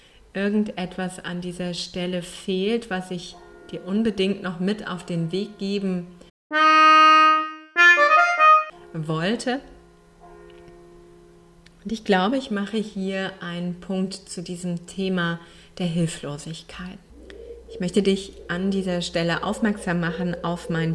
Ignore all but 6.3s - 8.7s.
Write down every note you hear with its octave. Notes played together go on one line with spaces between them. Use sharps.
D#4
F4
D5
D#5
F5
D#5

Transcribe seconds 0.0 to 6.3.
irgendetwas an dieser Stelle fehlt, was ich dir unbedingt noch mit auf den Weg geben